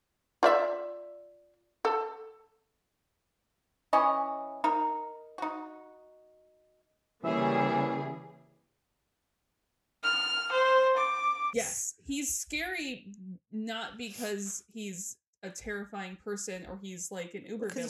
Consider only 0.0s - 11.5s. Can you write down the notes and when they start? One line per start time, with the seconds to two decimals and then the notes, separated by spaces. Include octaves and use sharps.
0.43 F4 D5 E5
1.85 A4
3.93 E3 C#4 C#5 D#5
4.64 D#4 A#4
5.38 D#4 F#4
7.24 C#3 E3 G3 A#3 C#4 G#4 E5
10.04 F6
10.52 C5
10.97 D6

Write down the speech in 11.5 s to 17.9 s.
Yes, he's scary not because he's a terrifying person or he's like an uber villain.